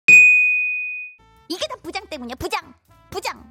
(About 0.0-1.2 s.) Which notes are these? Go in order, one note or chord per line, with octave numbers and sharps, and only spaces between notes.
D#7